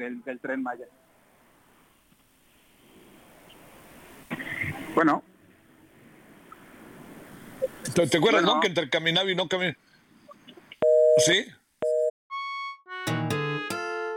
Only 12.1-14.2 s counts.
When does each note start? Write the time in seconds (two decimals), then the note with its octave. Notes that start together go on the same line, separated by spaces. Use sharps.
12.31 C#6
12.88 F#4
13.07 A#2 D#3 E3
13.30 D3 G#4
13.70 F4 A4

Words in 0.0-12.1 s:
del, tren Maya. Bueno. ¿Te, acuerdas, no? Que entre caminaba y no caminaba. ¿Sí?